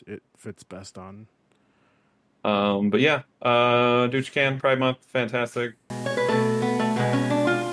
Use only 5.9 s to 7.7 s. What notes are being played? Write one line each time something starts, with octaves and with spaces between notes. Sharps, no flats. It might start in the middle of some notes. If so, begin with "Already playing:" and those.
Already playing: B2 G#3
C#5
B4
B2 A3 A4
B3
A3
B2 G#3 B3
C#4
D4
F4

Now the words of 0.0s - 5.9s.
it fits best on. Um, but yeah, uh, do what you can. Pride Month, fantastic.